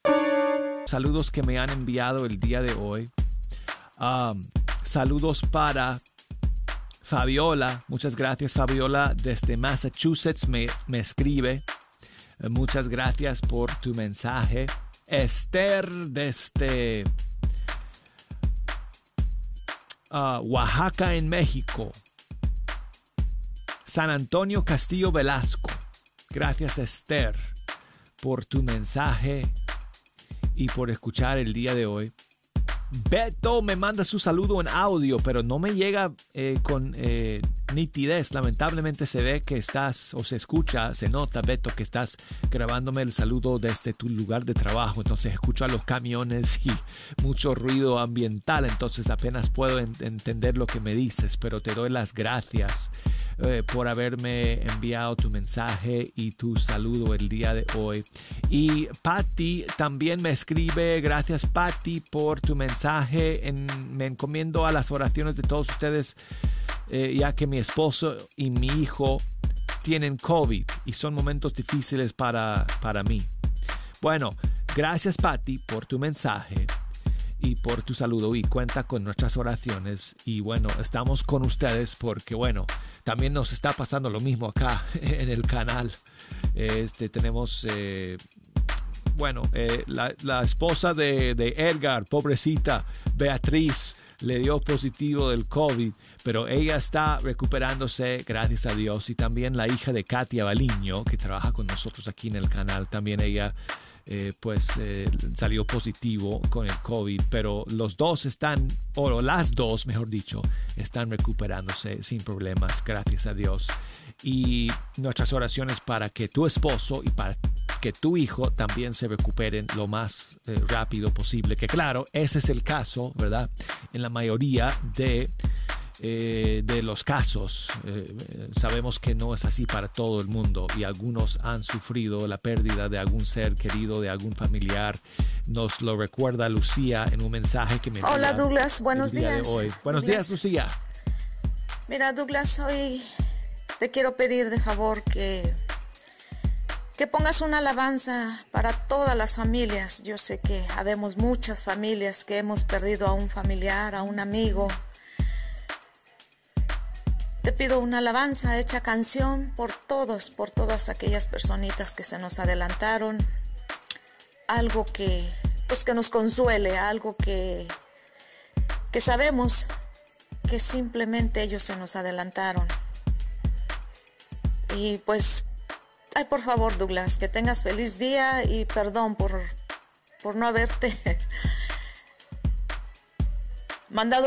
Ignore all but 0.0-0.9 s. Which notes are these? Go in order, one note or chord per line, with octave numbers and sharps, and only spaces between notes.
D4 D#4 C#5 D5